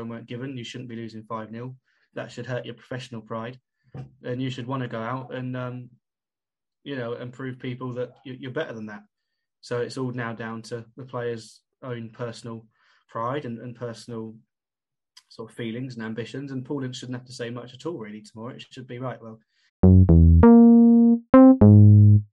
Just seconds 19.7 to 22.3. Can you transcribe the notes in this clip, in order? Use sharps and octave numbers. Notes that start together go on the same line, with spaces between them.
F#2
E2
A#3
C4
G#2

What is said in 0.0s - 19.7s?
and weren't given, you shouldn't be losing five 0 That should hurt your professional pride, and you should want to go out and um, you know and prove people that you're better than that. So it's all now down to the players' own personal pride and, and personal sort of feelings and ambitions. And Paul shouldn't have to say much at all really tomorrow. It should be right. Well,